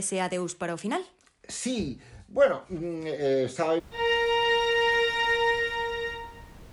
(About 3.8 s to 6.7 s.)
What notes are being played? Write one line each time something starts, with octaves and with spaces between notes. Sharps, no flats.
A#4 A#5 A#6